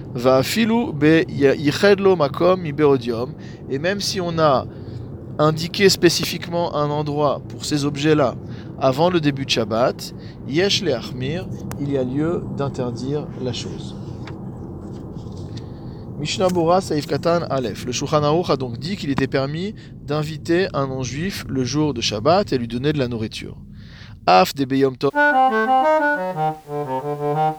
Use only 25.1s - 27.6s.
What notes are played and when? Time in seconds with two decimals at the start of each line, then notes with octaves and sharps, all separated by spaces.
25.15 D4
25.32 C4
25.49 A3
25.66 C4
25.82 D#4
25.99 D4
26.16 F#3
26.33 D#3
26.67 D3
26.83 C3
27.01 D3
27.17 D3
27.33 D#3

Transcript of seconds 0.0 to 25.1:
va filou be yichedlo makom mi beodium, et même si on a indiqué spécifiquement un endroit pour ces objets-là avant le début de Shabbat, yesh le achmir, il y a lieu d'interdire la chose. Mishnah Bora Saif Katan Aleph. Le Shulchan a donc dit qu'il était permis d'inviter un non-juif le jour de Shabbat et lui donner de la nourriture. Af de